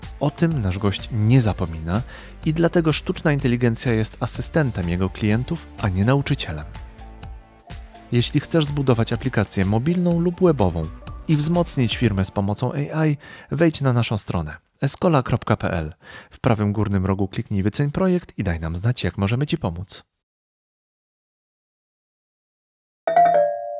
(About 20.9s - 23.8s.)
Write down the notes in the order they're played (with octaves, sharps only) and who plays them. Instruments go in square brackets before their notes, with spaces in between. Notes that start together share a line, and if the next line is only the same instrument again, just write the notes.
[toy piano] E5
F5
E5
D5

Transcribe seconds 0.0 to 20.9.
O tym nasz gość nie zapomina i dlatego sztuczna inteligencja jest asystentem jego klientów, a nie nauczycielem. Jeśli chcesz zbudować aplikację mobilną lub webową i wzmocnić firmę z pomocą AI, wejdź na naszą stronę escola.pl. W prawym górnym rogu kliknij wyceń projekt i daj nam znać, jak możemy Ci pomóc.